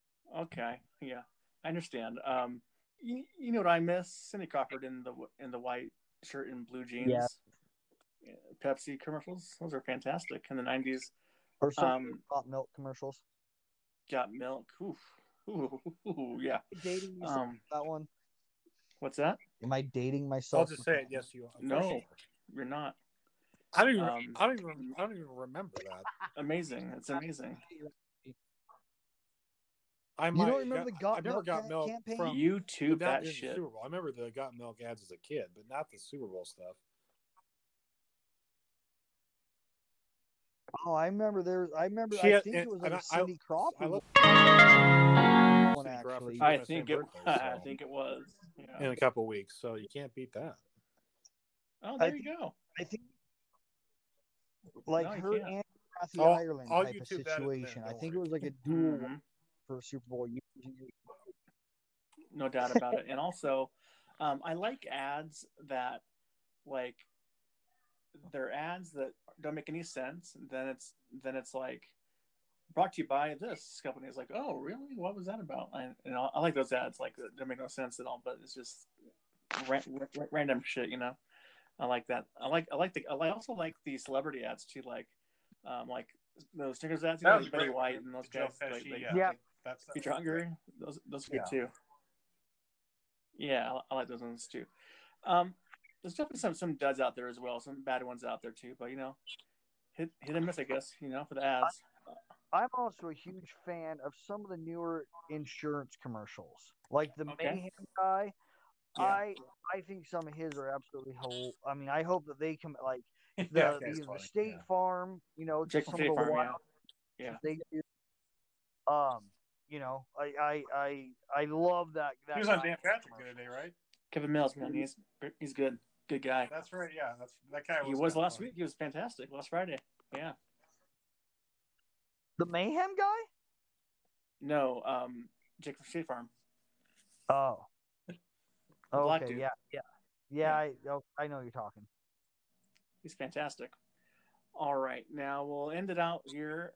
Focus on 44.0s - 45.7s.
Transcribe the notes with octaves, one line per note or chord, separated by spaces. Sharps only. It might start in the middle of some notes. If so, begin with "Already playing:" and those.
C#5
D#3 G#3 C#4 D#5
C#5
D#5
F5
C#3 F3
F#3 A#3 C#4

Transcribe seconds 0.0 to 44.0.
Okay, yeah, I understand. Um, you, you know what I miss? Cindy Crawford in the in the white shirt and blue jeans. Yeah. Pepsi commercials; those are fantastic in the '90s. Or some Um, hot milk commercials. Got milk. Oof. Ooh, ooh, yeah. Dating myself Um, that one. what's that? Am I dating myself? I'll just say it. Yes, you are. No, you're not. I don't even. Um, I don't even. I don't even remember that. Amazing. It's amazing. I You don't remember the Got I never Milk got ca- milk campaign? from YouTube not that shit. Super Bowl. I remember the got milk ads as a kid, but not the Super Bowl stuff. Oh, I remember there. was- I remember. She I had- think and- it was like a I- I- Cindy Crawford I love